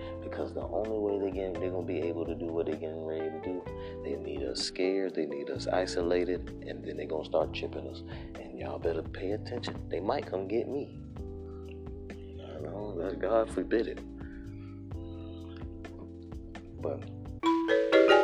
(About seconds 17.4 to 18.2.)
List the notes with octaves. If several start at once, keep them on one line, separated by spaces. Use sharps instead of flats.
E4 B5
A4 B4 C#5
E4 G4 G#4 B4 C#5 D#5
F#4 G#4 D5 G5 G#5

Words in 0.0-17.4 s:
because the only way they get, they're going to be able to do what they're getting ready to do, they need us scared, they need us isolated, and then they're going to start chipping us. And y'all better pay attention. They might come get me. I know that God forbid it. But